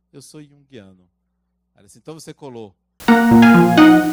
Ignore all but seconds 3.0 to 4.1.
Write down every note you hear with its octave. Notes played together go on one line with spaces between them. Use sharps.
A#3 F#5 A#5
A#2
F5 G#5
F3
D#4 D#5 F#5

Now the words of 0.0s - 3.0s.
eu sou junguiano. Então você colou